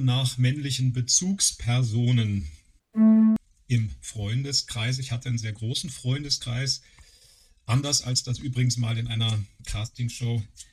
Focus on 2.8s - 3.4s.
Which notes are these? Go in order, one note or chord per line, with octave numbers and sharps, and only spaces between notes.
A3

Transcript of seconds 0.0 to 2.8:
nach männlichen Bezugspersonen